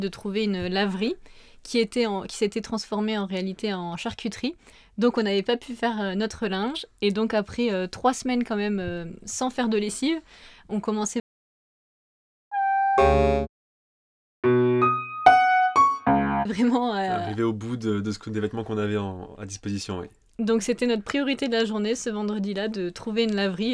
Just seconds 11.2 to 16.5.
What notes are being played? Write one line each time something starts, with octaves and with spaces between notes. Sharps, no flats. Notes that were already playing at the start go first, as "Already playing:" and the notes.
G5
D2 C#3 G4
B2
D#6
F#5
C#6
C#2